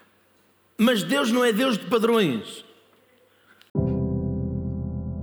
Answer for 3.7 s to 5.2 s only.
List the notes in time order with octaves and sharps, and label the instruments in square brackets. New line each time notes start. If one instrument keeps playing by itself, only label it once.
[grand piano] E1 E2 C3 E3 G3